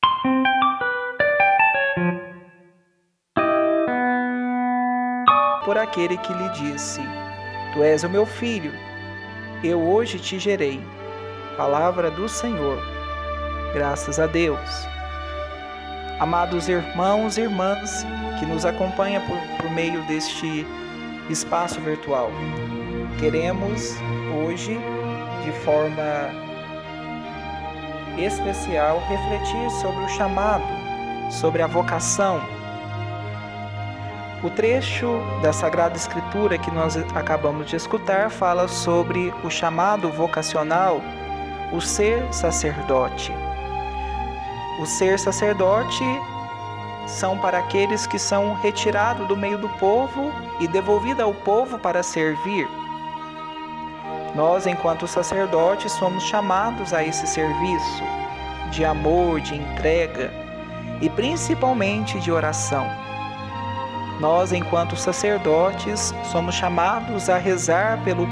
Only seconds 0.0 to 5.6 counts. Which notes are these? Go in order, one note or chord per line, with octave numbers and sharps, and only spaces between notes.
C6
C4
G5
D6
B4
D5
G5
A5
C#5
F3
E4 G4 D#5
B3
D5 G#5 C#6 D#6